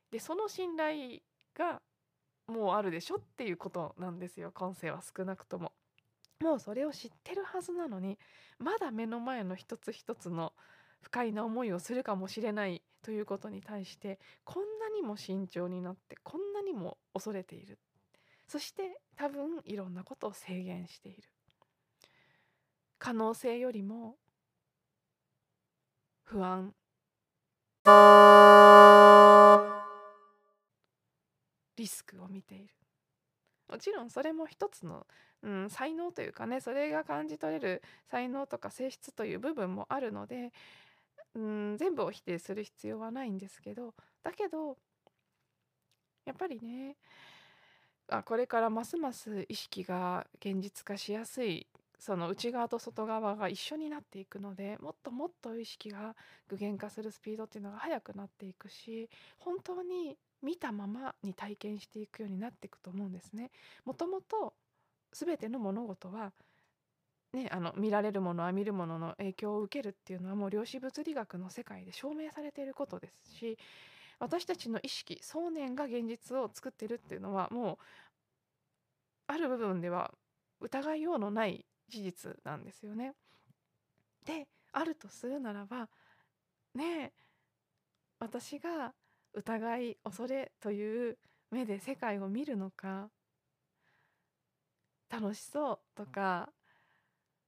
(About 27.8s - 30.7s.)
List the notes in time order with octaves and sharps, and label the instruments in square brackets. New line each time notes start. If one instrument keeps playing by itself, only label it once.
[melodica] G#3 D5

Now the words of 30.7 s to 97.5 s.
リスクを見ている。もちろんそれも一つの、うん、才能というかねそれが感じ取れる才能とか性質という部分もあるので、うん、全部を否定する必要はないんですけどだけどやっぱりねあこれからますます意識が現実化しやすいその内側と外側が一緒になっていくのでもっともっと意識が具現化するスピードっていうのが速くなっていくし本当に見たままに体験していくようになっていくと思うんですね。もともと全ての物事はね、あの見られるものは見るものの影響を受けるっていうのはもう量子物理学の世界で証明されていることですし私たちの意識想念が現実を作ってるっていうのはもうある部分では疑いようのない事実なんですよね。であるとするならばね私が疑い恐れという目で世界を見るのか楽しそうとか